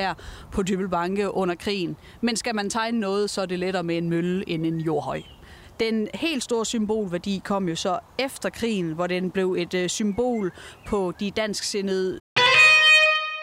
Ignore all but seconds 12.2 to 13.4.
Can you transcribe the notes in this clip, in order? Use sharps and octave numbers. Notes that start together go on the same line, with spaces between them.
B4
C5
D#5